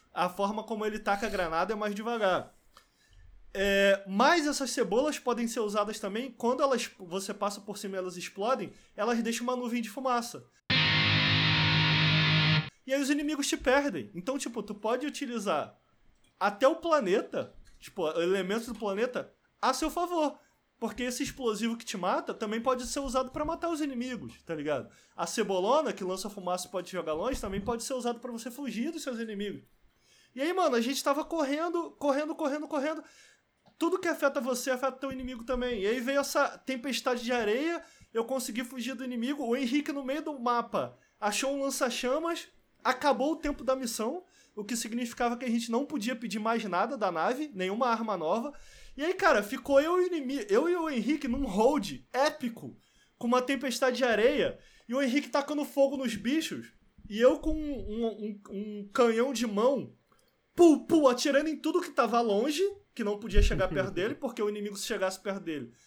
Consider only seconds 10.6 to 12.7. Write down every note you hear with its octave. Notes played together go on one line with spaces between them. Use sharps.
D#3 C4